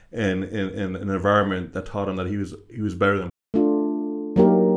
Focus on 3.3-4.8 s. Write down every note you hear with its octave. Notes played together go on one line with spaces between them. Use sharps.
A3 D4 F4
F#3 A#3 D#4 G4 A#4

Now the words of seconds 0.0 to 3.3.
and in, in an environment that taught him that he was he was better than